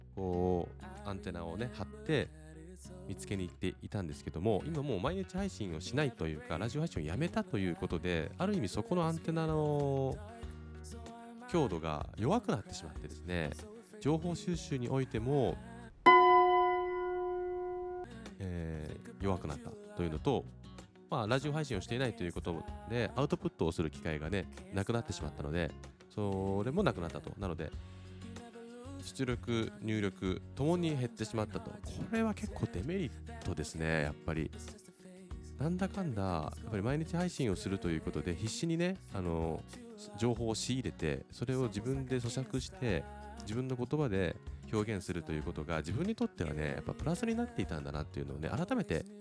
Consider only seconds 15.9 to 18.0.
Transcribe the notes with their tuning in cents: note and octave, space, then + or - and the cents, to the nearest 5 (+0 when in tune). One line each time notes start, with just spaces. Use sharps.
F#4 -45 B5 +25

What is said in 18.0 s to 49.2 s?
えー弱くなったというのとまあラジオ配信をしていないということでアウトプットをする機会がねなくなってしまったのでそれもなくなったと。なので出力入力ともに減ってしまったと。これは結構デメリットですねやっぱり。なんだかんだやっぱり毎日配信をするということで必死にねあの情報を仕入れてそれを自分で咀嚼して自分の言葉で表現するということが自分にとってはねやっぱプラスになっていたんだなっていうのをね改めて